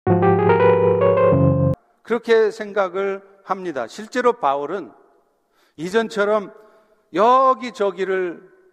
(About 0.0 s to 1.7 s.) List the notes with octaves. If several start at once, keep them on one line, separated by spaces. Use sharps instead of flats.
G#2 F3 F#4
G4
G#4
A#4
B4
C#5
C5
F#2 C#3 E3